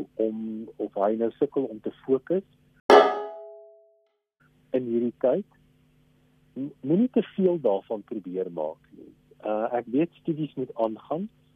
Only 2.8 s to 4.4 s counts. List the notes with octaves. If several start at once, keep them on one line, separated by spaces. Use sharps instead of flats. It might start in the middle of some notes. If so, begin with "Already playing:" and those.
G#4 E5 F#5